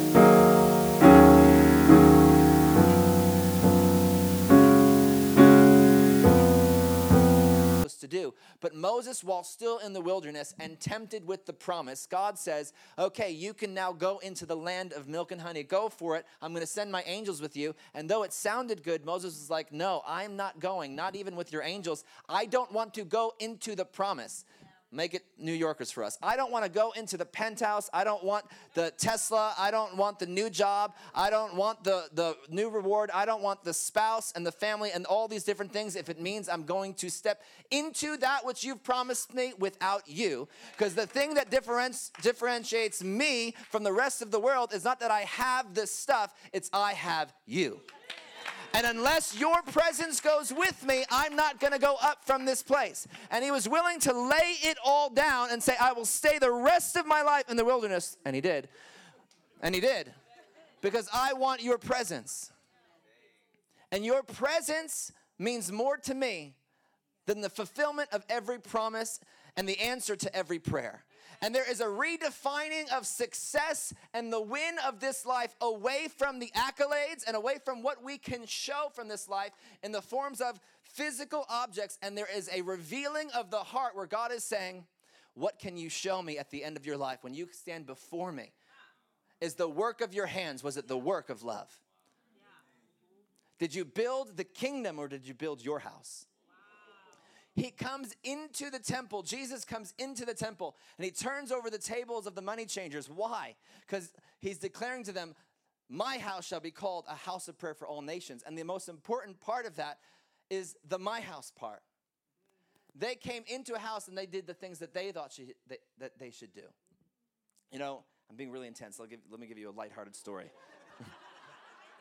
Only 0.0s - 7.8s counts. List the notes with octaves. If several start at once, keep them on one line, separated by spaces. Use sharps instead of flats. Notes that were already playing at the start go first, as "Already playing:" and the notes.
Already playing: D#3 F#3 A#3 D#4 G#4
D#3 F#3 A#3 D#4 G#4
D#2 D#3 F#3 C#4 G#4
D#2 D#3 F#3 C#4 G#4
F#2 F3 B3
F#2 F3 B3
C#3 G#3 C#4 F#4
C#3 G#3 C#4 F#4
F2 F3 B3
F2 F3 B3